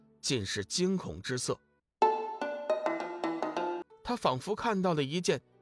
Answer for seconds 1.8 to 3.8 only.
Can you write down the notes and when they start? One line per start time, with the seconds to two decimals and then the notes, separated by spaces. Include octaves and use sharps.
2.02 A4
2.41 D4
2.70 D#5
2.86 E3
3.00 F3
3.24 E3
3.42 D#3
3.57 F3